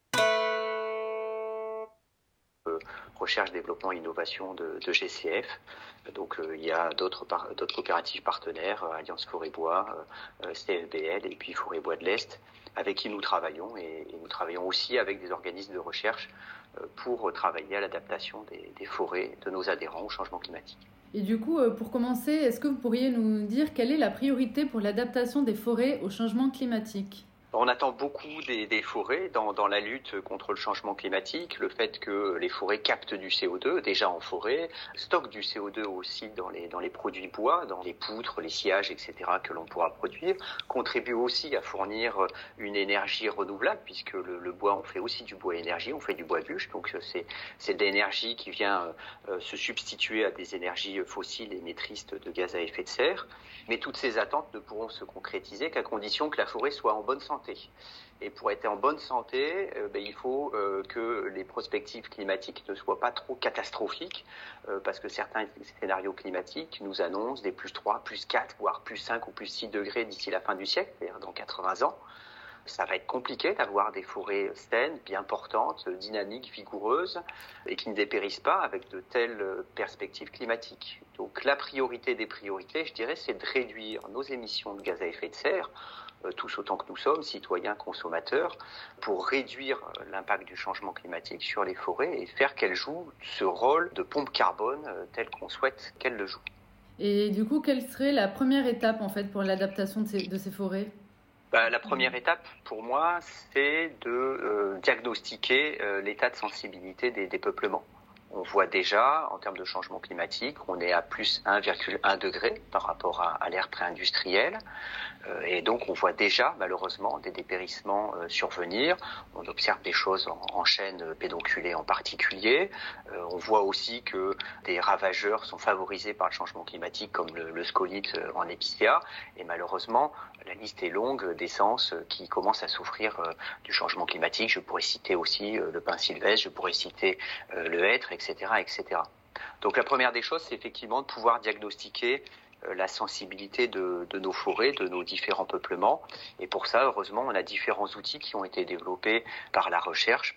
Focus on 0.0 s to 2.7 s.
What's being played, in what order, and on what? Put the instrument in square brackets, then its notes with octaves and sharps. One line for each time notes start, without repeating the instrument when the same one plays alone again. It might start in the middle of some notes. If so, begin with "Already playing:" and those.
[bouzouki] A3 B4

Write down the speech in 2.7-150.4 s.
euh, Recherche, Développement, Innovation de, GCF. Donc euh, il y a d'autres coopératives partenaires, Alliance Forêt Bois, euh, CFBL et puis Forêt Bois de l'Est, avec qui nous travaillons et, et, nous travaillons aussi avec des organismes de recherche pour travailler à l'adaptation des forêts de nos adhérents au changement climatique. Et du coup, pour commencer, est-ce que vous pourriez nous dire quelle est la priorité pour l'adaptation des forêts au changement climatique? On attend beaucoup des, des forêts dans, dans, la lutte contre le changement climatique, le fait que les forêts captent du CO2 déjà en forêt, stockent du CO2 aussi dans les, dans les produits bois, dans les poutres, les sillages, etc. que l'on pourra produire, contribuent aussi à fournir une énergie renouvelable puisque le, le, bois, on fait aussi du bois énergie, on fait du bois bûche, donc c'est c'est de l'énergie qui vient euh, se substituer à des énergies fossiles émettrices de gaz à effet de serre. Mais toutes ces attentes ne pourront se concrétiser qu'à condition que la forêt soit en bonne santé et pour être en bonne santé, euh, ben, il faut euh, que les prospectives climatiques ne soient pas trop catastrophiques, euh, parce que certains scénarios climatiques nous annoncent des plus 3, plus 4, voire plus 5 ou plus 6 degrés d'ici la fin du siècle, c'est-à-dire dans 80 ans. Ça va être compliqué d'avoir des forêts saines, bien portantes, dynamiques, vigoureuses, et qui ne dépérissent pas avec de telles perspectives climatiques. Donc la priorité des priorités, je dirais, c'est de réduire nos émissions de gaz à effet de serre tous autant que nous sommes, citoyens, consommateurs, pour réduire l'impact du changement climatique sur les forêts et faire qu'elles jouent ce rôle de pompe carbone tel qu'on souhaite qu'elles le jouent. Et du coup, quelle serait la première étape en fait pour l'adaptation de de ces forêts? Bah, la première étape pour moi, c'est de euh, diagnostiquer euh, l'état de sensibilité des, des peuplements on voit déjà, en termes de changement climatique, on est à plus 1,1 degré par rapport à, l'ère pré-industrielle. Euh, et donc, on voit déjà, malheureusement, des dépérissements euh, survenir. On observe des choses en, en chaîne pédonculée en particulier. Euh, on voit aussi que des ravageurs sont favorisés par le changement climatique, comme le, le scolite en épicéa. Et malheureusement, la liste est longue d'essences qui commencent à souffrir du changement climatique. Je pourrais citer aussi le pin sylvestre, je pourrais citer le hêtre, etc. Donc la première des choses, c'est effectivement de pouvoir diagnostiquer la sensibilité de, nos forêts, de nos différents peuplements. Et pour ça, heureusement, on a différents outils qui ont été développés par la recherche,